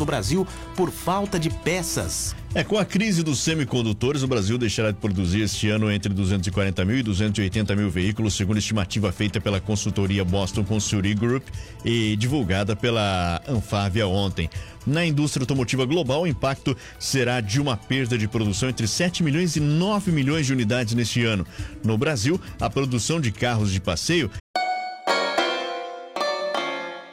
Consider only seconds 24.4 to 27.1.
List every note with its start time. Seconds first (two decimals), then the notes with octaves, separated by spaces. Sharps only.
24.56 F#5
25.07 G3 C#4 A#4 C#5
25.38 C4 F4 B4
26.16 F#3 D5
26.54 F3 C#4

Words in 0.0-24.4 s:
Brasil por falta de peças. É, com a crise dos semicondutores, o Brasil deixará de produzir este ano entre 240 mil e 280 mil veículos, segundo estimativa feita pela consultoria Boston Consulting Group e divulgada pela Anfávia ontem. Na indústria automotiva global, o impacto será de uma perda de produção entre 7 milhões e 9 milhões de unidades neste ano. No Brasil, a produção de carros de passeio